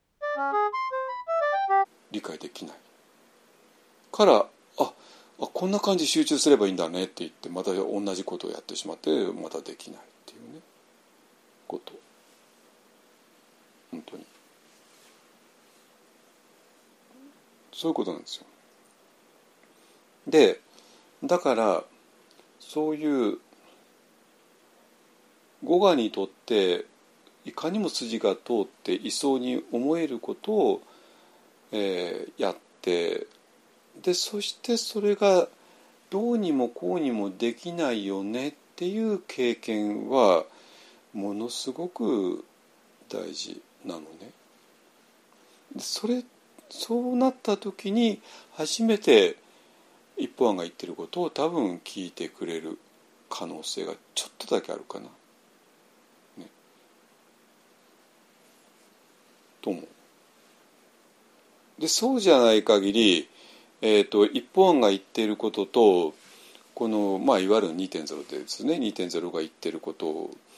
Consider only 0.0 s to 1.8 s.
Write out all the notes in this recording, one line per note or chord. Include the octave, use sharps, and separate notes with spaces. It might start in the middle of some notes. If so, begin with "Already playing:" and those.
D5
C#4
G#4
C6
C5
B5
E5
D5
G5
G4